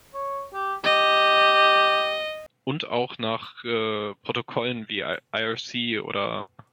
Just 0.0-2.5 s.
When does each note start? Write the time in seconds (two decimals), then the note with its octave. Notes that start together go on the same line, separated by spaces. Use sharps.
0.14 C#5
0.53 G4
0.84 G4 D#5